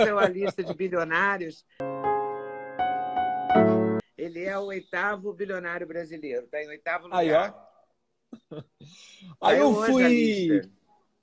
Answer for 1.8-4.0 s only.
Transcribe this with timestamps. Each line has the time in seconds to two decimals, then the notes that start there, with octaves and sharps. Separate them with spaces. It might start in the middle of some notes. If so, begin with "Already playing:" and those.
Already playing: C#3 C5
2.04 G#4
2.79 F#5
3.16 F#5
3.50 F#5
3.55 A2 F#3 A3 E5